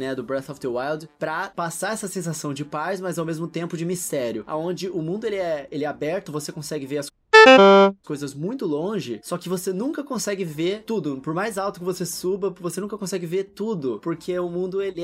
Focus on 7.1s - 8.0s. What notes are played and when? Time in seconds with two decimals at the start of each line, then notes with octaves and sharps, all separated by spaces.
7.34 A4
7.46 C4
7.58 G3